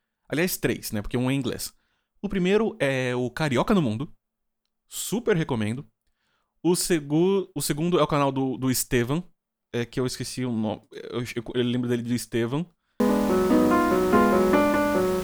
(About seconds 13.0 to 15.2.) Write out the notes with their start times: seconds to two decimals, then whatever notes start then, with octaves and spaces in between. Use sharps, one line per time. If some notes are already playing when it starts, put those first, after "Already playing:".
Already playing: G#3 B3
13.09 D4
13.29 F#3
13.50 F#3 B3 D#4
13.71 F4
13.91 F#3
14.12 G#3 B3 F4
14.32 F#3
14.53 D4
14.74 D4
14.95 F#3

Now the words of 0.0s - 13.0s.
Aliás, três, né? Porque um é em inglês. O primeiro é o Carioca no Mundo. Super recomendo. O, segu... o segundo é o canal do, do Estevam, é, que eu esqueci o nome. Eu, eu, eu lembro dele do Estevam.